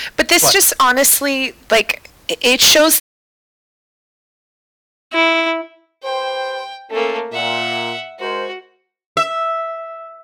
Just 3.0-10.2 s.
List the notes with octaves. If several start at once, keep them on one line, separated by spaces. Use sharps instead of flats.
E4
G4 B4 C5 G5
A3 A#3 C#4 A4
A#2 E5 F#5
G#3 F#4 A#4 C5
E5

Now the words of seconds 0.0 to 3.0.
But this just honestly, like, it shows